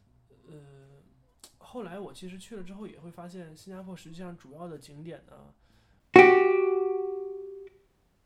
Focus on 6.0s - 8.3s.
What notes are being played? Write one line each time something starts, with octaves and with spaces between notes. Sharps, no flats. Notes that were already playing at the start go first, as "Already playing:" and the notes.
F#4 G4